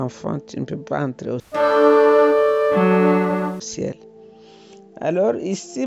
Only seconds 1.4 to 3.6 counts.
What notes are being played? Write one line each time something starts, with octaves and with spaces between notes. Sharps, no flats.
A2 D4 D5
F#3 D4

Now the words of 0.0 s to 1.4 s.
enfant, tu ne peux pas entrer au